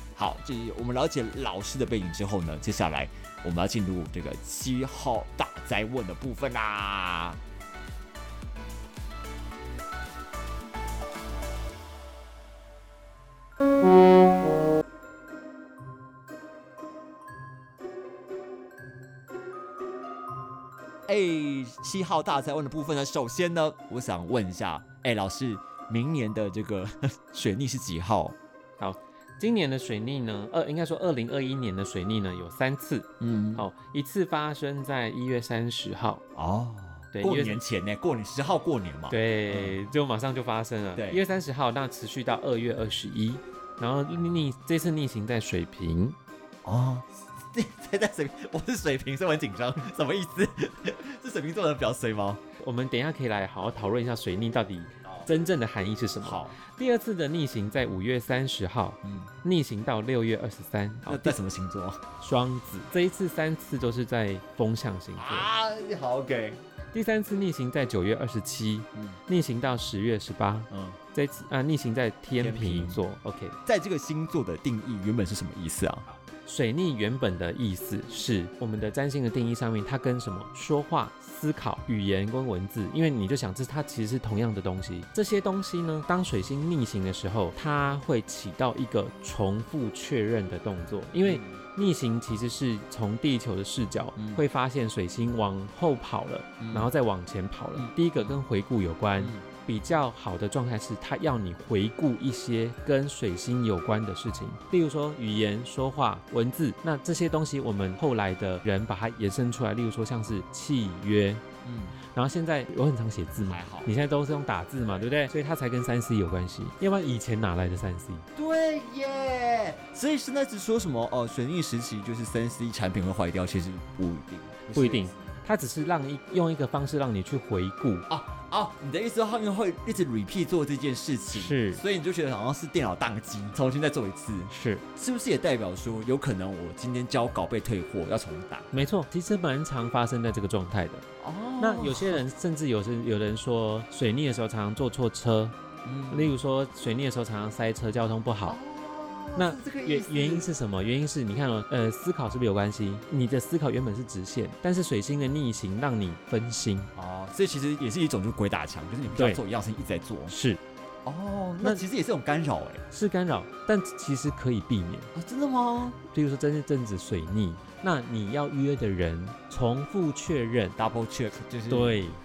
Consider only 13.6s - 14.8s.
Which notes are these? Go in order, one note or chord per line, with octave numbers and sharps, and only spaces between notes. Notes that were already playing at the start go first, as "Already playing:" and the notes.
Already playing: C#4
F#3
D#3